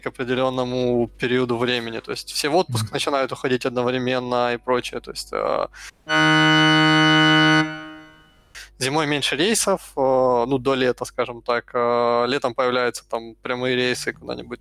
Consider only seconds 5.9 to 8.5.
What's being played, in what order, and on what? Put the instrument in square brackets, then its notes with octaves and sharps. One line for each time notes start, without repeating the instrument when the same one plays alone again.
[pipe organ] D#3 F#6